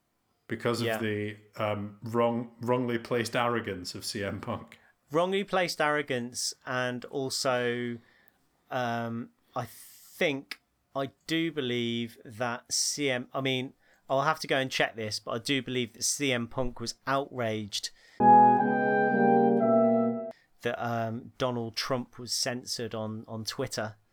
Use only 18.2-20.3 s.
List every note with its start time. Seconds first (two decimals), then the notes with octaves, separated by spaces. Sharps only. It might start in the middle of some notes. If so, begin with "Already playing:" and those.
Already playing: B2 G#3 B3 G#5
18.59 C#3 G#3 B3 G5
19.10 C#3 G3 A#3
19.60 B2 A#3 E5